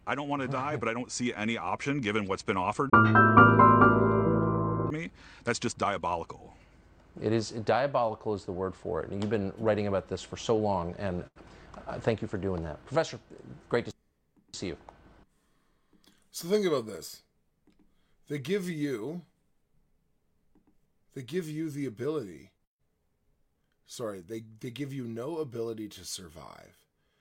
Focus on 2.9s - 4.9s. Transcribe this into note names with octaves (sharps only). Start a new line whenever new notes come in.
A2 D6 F6
E6 G6
A1 D6 F6
C6 E6
A1 D6 F6
E3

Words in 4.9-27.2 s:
me. That's just diabolical. It is diabolical is the word for it. And you've been writing about this for so long, and uh, thank you for doing that, Professor. Great to see you. So think about this. They give you they give you the ability. Sorry, they, they give you no ability to survive.